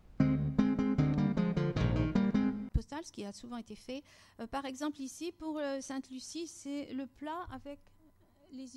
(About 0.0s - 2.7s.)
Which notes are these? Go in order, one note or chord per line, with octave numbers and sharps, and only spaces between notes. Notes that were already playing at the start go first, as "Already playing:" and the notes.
D2 D3 G#3 C4
G#3 C4
G#3 C4
D2 D3 G#3 C4
G3 A#3
F3 G#3
D3 F3
A#1 G#2 D#3
D#3
G3 A#3
G#3 C4